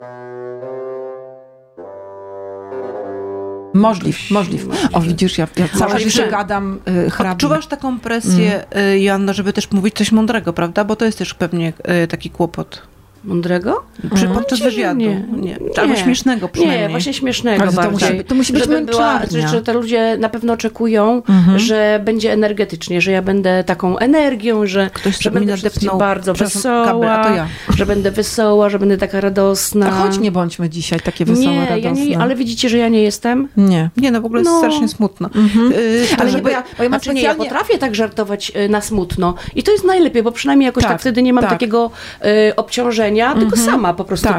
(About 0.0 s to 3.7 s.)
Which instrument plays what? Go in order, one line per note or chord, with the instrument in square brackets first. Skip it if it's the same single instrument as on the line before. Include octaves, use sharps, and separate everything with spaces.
[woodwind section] B2
C3
F2
G2
C3
B2
G#2
G2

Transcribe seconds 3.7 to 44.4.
Możliw, jakoś- możliw. O, widzisz, ja, ja życie gadam y. Odczuwasz taką presję, Mm. y, Joanna, żeby też mówić coś mądrego, prawda? Bo to jest też pewnie y, taki kłopot. Mądrego? Przy, podczas wywiadu. nie. Nie. Albo śmiesznego przynajmniej. Nie, właśnie śmiesznego to bardziej. musi- to musi być Żeby była, że, te ludzie na pewno oczekują, Mhm. że będzie energetycznie, że ja będę taką energią, że, Ktoś że będę bardzo wesoła, kabel, a to ja. że będę wesoła, że będę taka radosna. A choć nie bądźmy dzisiaj takie wesołe, nie, radosne. ja nie, ale widzicie, że ja nie jestem? Nie. Nie, no w ogóle jest No. strasznie smutno. Mhm. Y, Ale żeby- nie, bo ja, bo ja mam Znaczy nie, ja specjalnie... potrafię tak żartować y, na smutno i to jest najlepiej, bo przynajmniej jakoś tak, Tak, wtedy nie mam tak. takiego y, obciążenia, tylko sama po prostu Tak.